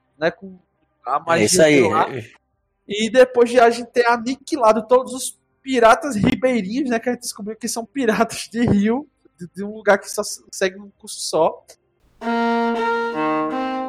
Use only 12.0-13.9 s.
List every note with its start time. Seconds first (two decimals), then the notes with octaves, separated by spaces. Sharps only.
12.22 A#3
12.76 A#4
13.15 D#3
13.51 C4